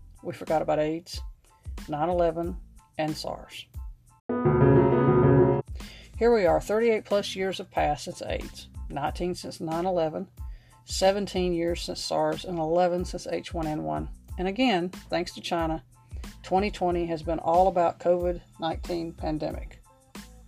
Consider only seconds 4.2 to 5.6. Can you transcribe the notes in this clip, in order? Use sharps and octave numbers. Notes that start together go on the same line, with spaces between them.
B3
D2
C#3
F#3
B3
D2
C#3
F#3